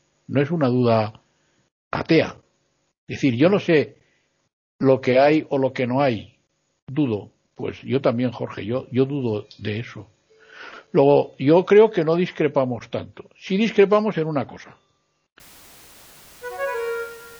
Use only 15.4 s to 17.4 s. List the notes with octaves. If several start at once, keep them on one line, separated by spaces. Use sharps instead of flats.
B4
F#4
C#5
B4
A#4